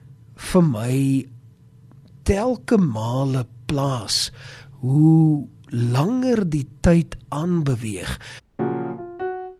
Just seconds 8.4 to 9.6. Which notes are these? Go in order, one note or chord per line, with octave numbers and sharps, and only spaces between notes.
A#2 C#3 F3 F#3 F#4
F4
F#4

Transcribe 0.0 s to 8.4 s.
vir my telke male plaas hoe langer die tyd aanbeweeg